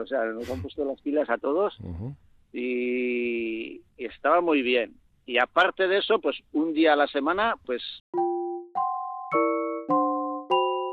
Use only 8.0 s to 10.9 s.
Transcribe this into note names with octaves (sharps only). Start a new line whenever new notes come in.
F4 G5
F#5 G5 C6
E4 A#4 D5 C#6 E6 C#7
D4 C5 F#5 C6
F#4 C5 G5 B5 F7